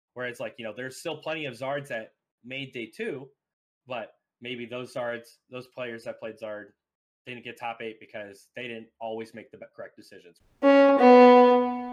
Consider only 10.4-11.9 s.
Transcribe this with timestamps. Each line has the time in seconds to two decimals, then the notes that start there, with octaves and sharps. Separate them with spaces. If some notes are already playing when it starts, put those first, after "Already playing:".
10.63 C#4
10.99 B3